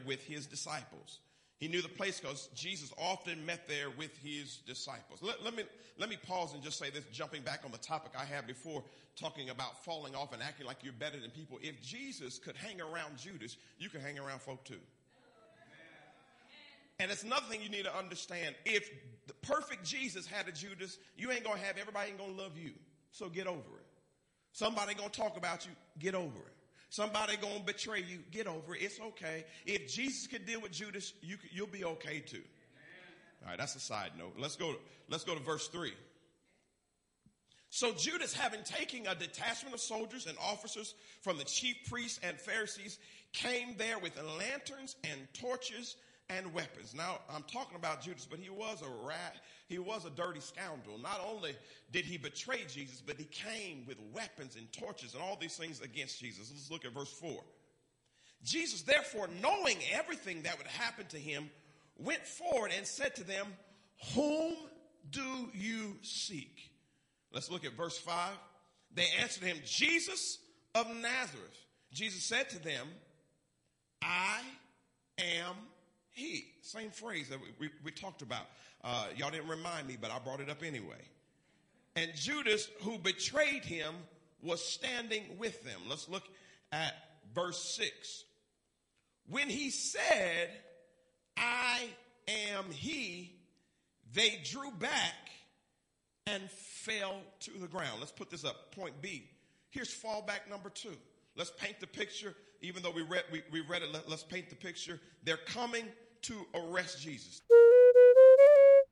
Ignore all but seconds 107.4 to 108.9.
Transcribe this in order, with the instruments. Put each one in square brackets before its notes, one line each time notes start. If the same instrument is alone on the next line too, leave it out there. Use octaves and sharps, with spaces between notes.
[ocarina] A#4
B4
B4
C5
C#5
D5
C#5